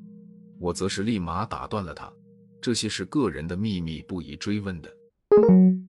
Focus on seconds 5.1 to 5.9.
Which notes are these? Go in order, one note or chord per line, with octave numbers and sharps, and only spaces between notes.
G#4
A3
A#4
F#3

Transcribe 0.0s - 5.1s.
我则是立马打断了他，这些是个人的秘密，不宜追问的。